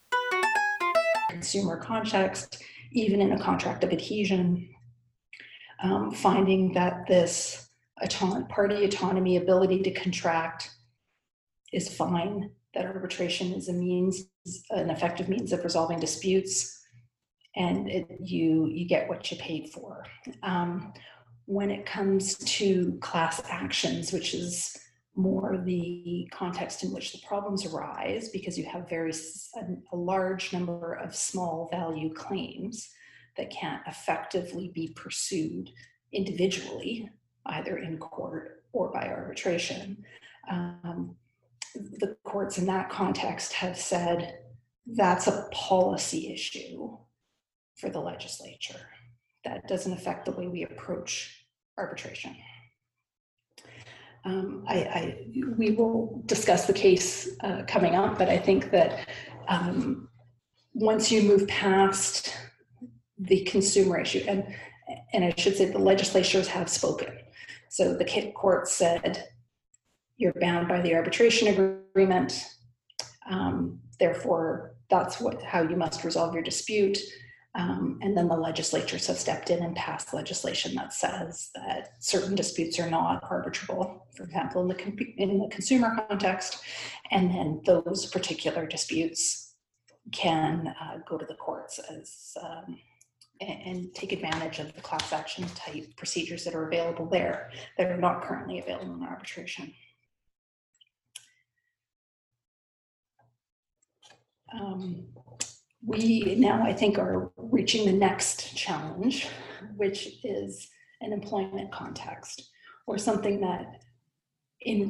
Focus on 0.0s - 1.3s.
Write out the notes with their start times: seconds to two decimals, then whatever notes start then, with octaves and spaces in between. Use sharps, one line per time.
0.12 B4
0.31 F#4
0.43 A5
0.55 G#5
0.80 F4
0.95 E5
1.15 A5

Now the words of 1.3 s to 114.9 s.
consumer context, even in a contract of adhesion, um, finding that this auton- party autonomy, ability to contract is fine, that arbitration is a means, an effective means of resolving disputes, and it, you, you get what you paid for. Um, when it comes to class actions, which is more the context in which the problems arise because you have very a, a large number of small value claims that can't effectively be pursued individually, either in court or by arbitration. Um, the courts in that context have said that's a policy issue for the legislature. That doesn't affect the way we approach arbitration. Um, I, I, we will discuss the case uh, coming up, but I think that um, once you move past the consumer issue, and and I should say the legislatures have spoken. So the court said you're bound by the arbitration agreement. Um, therefore, that's what how you must resolve your dispute. Um, and then the legislatures have stepped in and passed legislation that says that certain disputes are not arbitrable, for example, in the, in the consumer context, and then those particular disputes can uh, go to the courts as um, and, and take advantage of the class action type procedures that are available there that are not currently available in arbitration. Um, we now, I think, are reaching the next challenge, which is an employment context or something that in